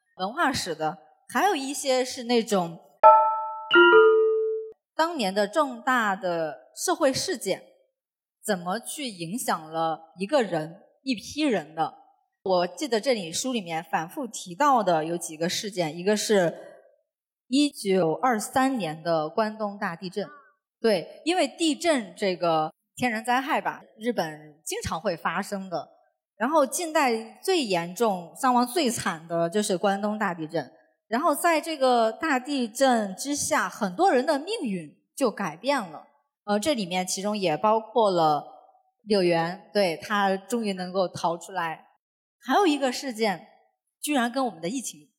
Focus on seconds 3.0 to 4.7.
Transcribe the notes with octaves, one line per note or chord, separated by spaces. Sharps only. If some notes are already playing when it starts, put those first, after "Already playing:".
D#5 A5 E6
F4 F6 F7 F#7
A4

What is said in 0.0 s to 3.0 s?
文化史的，还有一些是那种